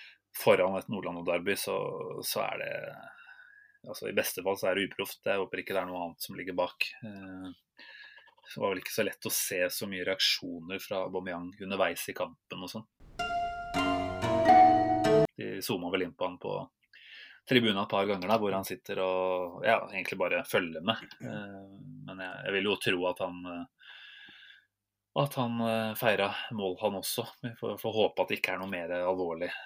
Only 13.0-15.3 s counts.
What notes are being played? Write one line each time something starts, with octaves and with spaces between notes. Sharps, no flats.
F5
F#2 F5 C6
A#2 E4
D#4 F#5
D#3 A3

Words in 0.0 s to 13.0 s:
foran et Nordland-derby, så, så, er det altså I beste fall så er det uproft. Jeg håper ikke det er noe annet som ligger bak. Eh, det var vel ikke så lett å se så mye reaksjoner fra Aubameyang underveis i kampen og sånn.